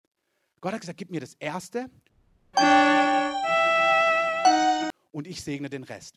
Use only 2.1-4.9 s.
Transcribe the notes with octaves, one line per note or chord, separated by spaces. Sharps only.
D4 C#5 G5
E5
D#4 F#5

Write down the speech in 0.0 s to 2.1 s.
Gott hat gesagt, gib mir das Erste